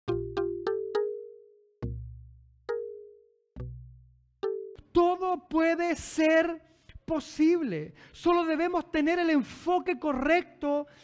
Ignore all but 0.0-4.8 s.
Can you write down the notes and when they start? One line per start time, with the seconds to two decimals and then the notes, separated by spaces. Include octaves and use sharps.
0.08 A#1 A#2 F4 G4
0.37 F4 G4
0.67 G4 A4
0.95 G#4 A#4
1.82 C2 A#2
2.69 G#4 A#4
3.56 B1 B2
4.43 G4 A4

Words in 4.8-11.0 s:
todo puede ser posible. Solo debemos tener el enfoque correcto